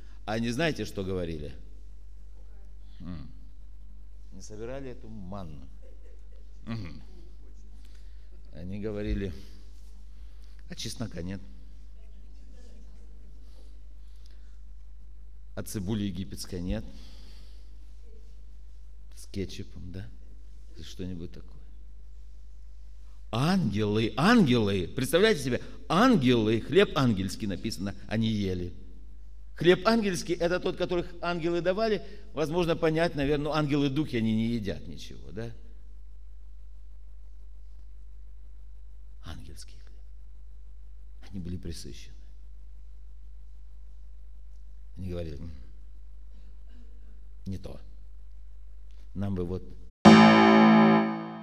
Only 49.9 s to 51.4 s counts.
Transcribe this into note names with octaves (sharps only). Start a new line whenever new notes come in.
A1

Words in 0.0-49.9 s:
А они знаете, что говорили? Не собирали эту манну. Они говорили, а чеснока нет. А цибули египетской нет. С кетчупом, да? Что-нибудь такое. Ангелы, ангелы, представляете себе, ангелы, хлеб ангельский написано, они ели. Хлеб ангельский– это тот, которых ангелы давали. Возможно, понять, наверное, ну, ангелы-духи, они не едят ничего, да? Ангельский хлеб. Они были присыщены. Они говорили, не то. Нам бы вот